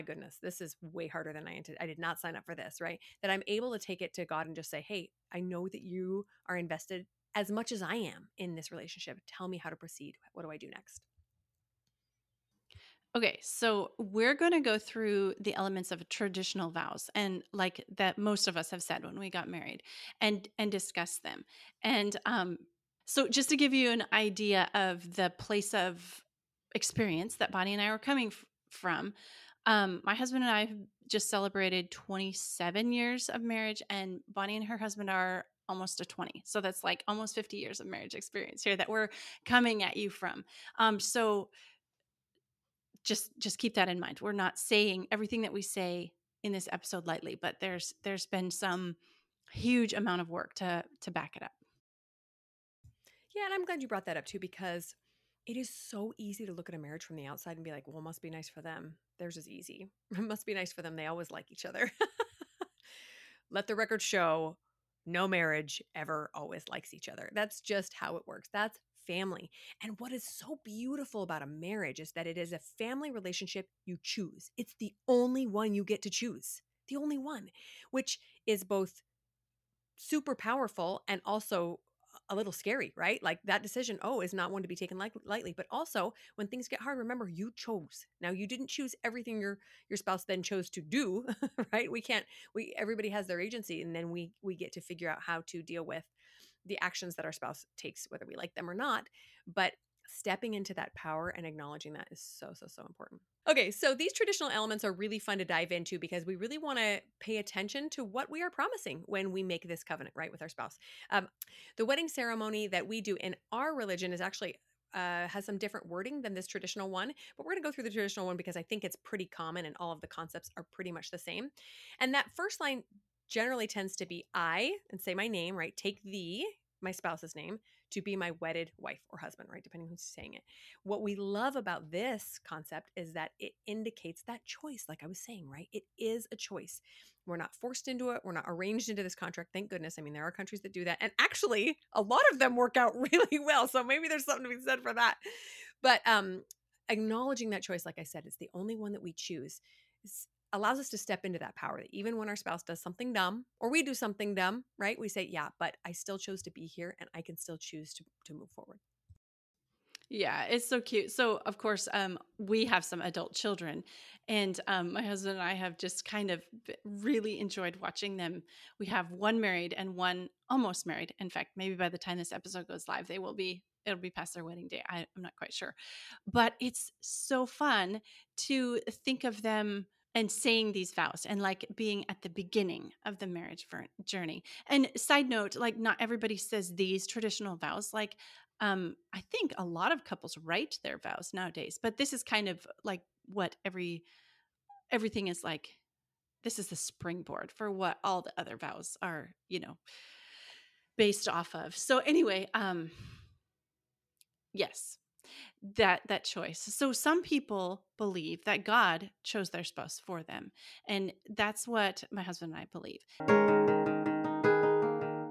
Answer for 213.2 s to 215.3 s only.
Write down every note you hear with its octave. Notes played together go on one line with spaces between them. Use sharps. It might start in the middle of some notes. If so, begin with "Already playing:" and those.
Already playing: D#3 C#4
G#3 A#4 C#5
D#3
D#3
D#3
D#3
D#4
D#3 G#4 B4
D#4
A#3
D#3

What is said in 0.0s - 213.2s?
goodness, this is way harder than I intended. I did not sign up for this, right? That I'm able to take it to God and just say, hey, I know that you are invested as much as I am in this relationship. Tell me how to proceed. What do I do next? Okay, so we're going to go through the elements of traditional vows and like that most of us have said when we got married and and discuss them. And um so just to give you an idea of the place of experience that Bonnie and I were coming f- from, um my husband and I just celebrated 27 years of marriage and Bonnie and her husband are almost a 20 so that's like almost 50 years of marriage experience here that we're coming at you from um so just just keep that in mind. We're not saying everything that we say in this episode lightly, but there's there's been some huge amount of work to to back it up. Yeah, and I'm glad you brought that up too because it is so easy to look at a marriage from the outside and be like, well, must be nice for them. Theirs is easy. It must be nice for them. They always like each other. Let the record show no marriage ever always likes each other. That's just how it works. That's family. And what is so beautiful about a marriage is that it is a family relationship you choose. It's the only one you get to choose, the only one, which is both super powerful and also a little scary, right? Like that decision, oh, is not one to be taken light- lightly. But also, when things get hard, remember you chose. Now, you didn't choose everything your your spouse then chose to do, right? We can't. We everybody has their agency, and then we we get to figure out how to deal with the actions that our spouse takes, whether we like them or not. But stepping into that power and acknowledging that is so so so important. Okay, so these traditional elements are really fun to dive into because we really want to pay attention to what we are promising when we make this covenant, right, with our spouse. Um, the wedding ceremony that we do in our religion is actually uh, has some different wording than this traditional one, but we're going to go through the traditional one because I think it's pretty common and all of the concepts are pretty much the same. And that first line generally tends to be I and say my name, right? Take thee, my spouse's name to be my wedded wife or husband, right? Depending who's saying it. What we love about this concept is that it indicates that choice, like I was saying, right? It is a choice. We're not forced into it. We're not arranged into this contract. Thank goodness. I mean, there are countries that do that. And actually, a lot of them work out really well. So maybe there's something to be said for that. But um, acknowledging that choice, like I said, it's the only one that we choose allows us to step into that power that even when our spouse does something dumb or we do something dumb, right? We say, yeah, but I still chose to be here and I can still choose to, to move forward. Yeah, it's so cute. So, of course, um, we have some adult children, and um, my husband and I have just kind of really enjoyed watching them. We have one married and one almost married. In fact, maybe by the time this episode goes live, they will be it'll be past their wedding day. I, I'm not quite sure, but it's so fun to think of them and saying these vows and like being at the beginning of the marriage journey. And side note, like not everybody says these traditional vows. Like um I think a lot of couples write their vows nowadays, but this is kind of like what every everything is like this is the springboard for what all the other vows are, you know, based off of. So anyway, um yes, that that choice. So some people believe that God chose their spouse for them. And that's what my husband and I believe.